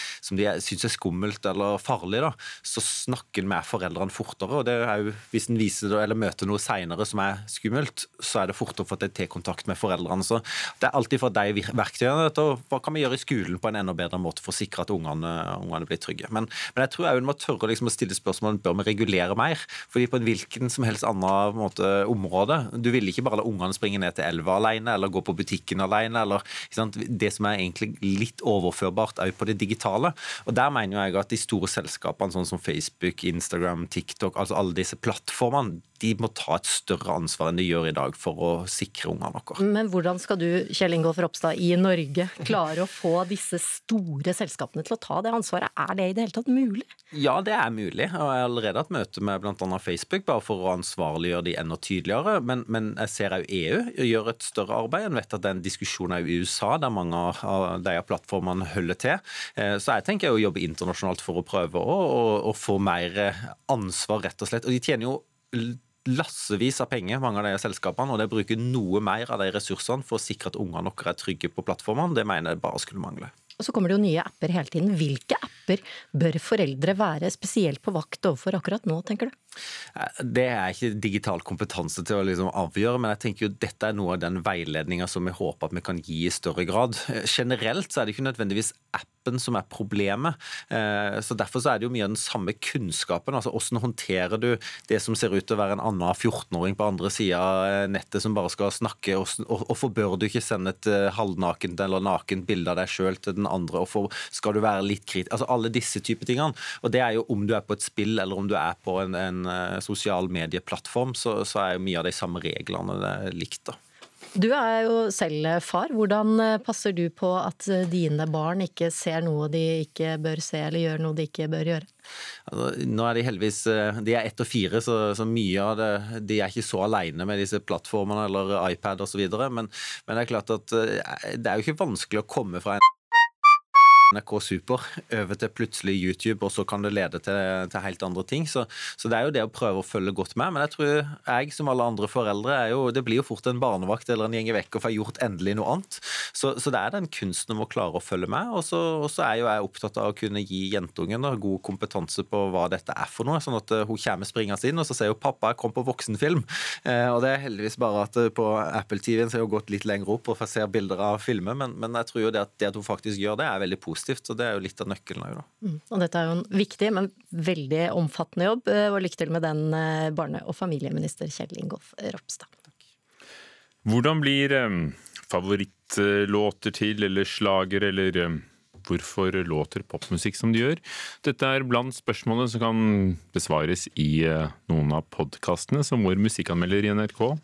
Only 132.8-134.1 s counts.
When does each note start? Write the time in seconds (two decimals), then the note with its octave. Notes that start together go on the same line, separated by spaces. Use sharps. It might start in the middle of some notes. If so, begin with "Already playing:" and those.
132.81 C6
133.13 A#5
133.44 D6
133.75 C#6